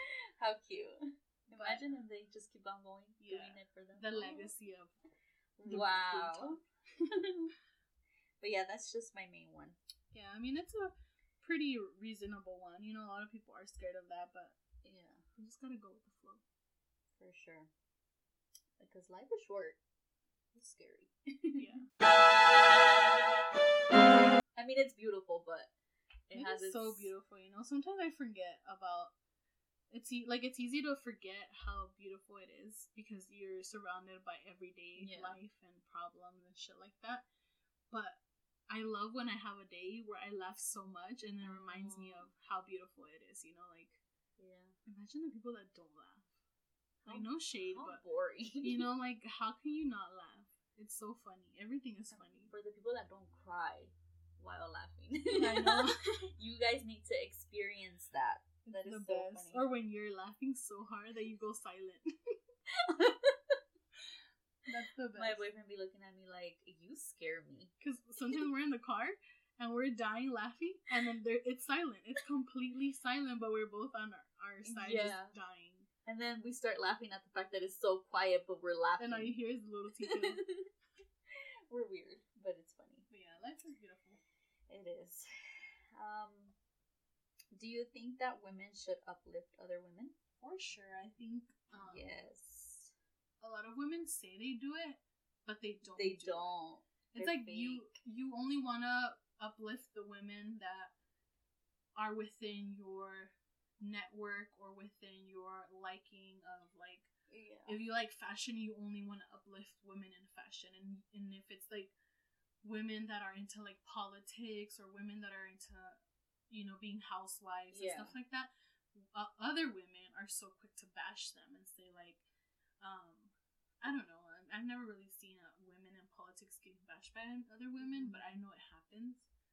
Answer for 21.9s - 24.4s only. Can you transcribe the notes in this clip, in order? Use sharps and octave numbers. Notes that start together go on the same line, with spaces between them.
B4 E5 G#5 A5
D5
G#3 B3 C4 F5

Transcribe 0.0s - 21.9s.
How cute. But- Imagine if they just keep on going, Yeah. doing it for them. The oh. legacy of Wow. but yeah, that's just my main one. Yeah, I mean it's a pretty reasonable one. You know, a lot of people are scared of that, but Yeah, you just gotta go with the flow. for sure. Because life is short. It's scary. Yeah.